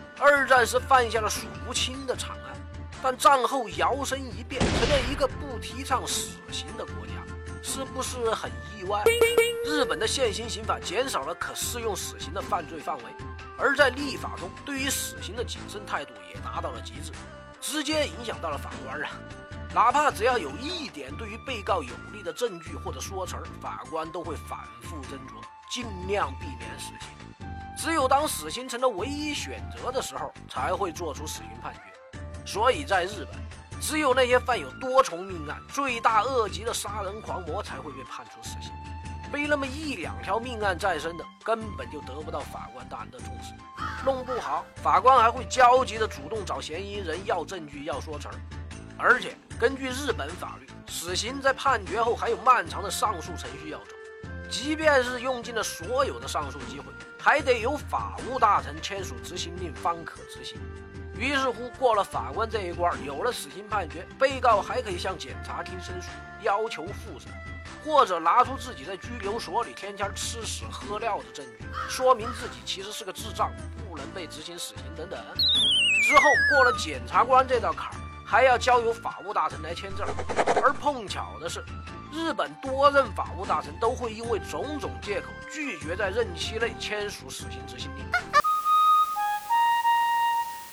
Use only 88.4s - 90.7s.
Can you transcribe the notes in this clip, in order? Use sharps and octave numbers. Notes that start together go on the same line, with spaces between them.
D#6
D#6
G#5
A#5
A#5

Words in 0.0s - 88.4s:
二战时犯下了数不清的惨案，但战后摇身一变成了一个不提倡死刑的国家，是不是很意外？日本的现行刑法减少了可适用死刑的犯罪范围，而在立法中对于死刑的谨慎态度也达到了极致，直接影响到了法官啊！哪怕只要有一点对于被告有利的证据或者说词儿，法官都会反复斟酌，尽量避免死刑。只有当死刑成了唯一选择的时候，才会做出死刑判决。所以在日本，只有那些犯有多重命案、罪大恶极的杀人狂魔才会被判处死刑。背那么一两条命案在身的，根本就得不到法官大人的重视。弄不好，法官还会焦急地主动找嫌疑人要证据、要说词儿。而且，根据日本法律，死刑在判决后还有漫长的上诉程序要走。即便是用尽了所有的上诉机会。还得由法务大臣签署执行令方可执行。于是乎，过了法官这一关，有了死刑判决，被告还可以向检察厅申诉，要求复审，或者拿出自己在拘留所里天天吃屎喝尿的证据，说明自己其实是个智障，不能被执行死刑等等。之后过了检察官这道坎儿，还要交由法务大臣来签字。而碰巧的是。日本多任法务大臣都会因为种种借口拒绝在任期内签署死刑执行令，